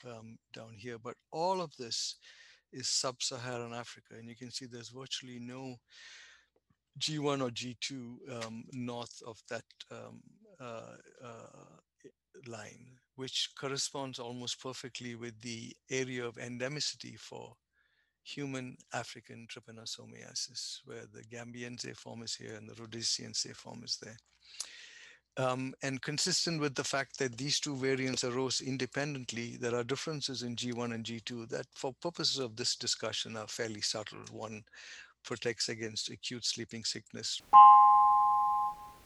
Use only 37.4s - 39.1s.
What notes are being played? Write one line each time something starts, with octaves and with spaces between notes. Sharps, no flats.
G#5 C6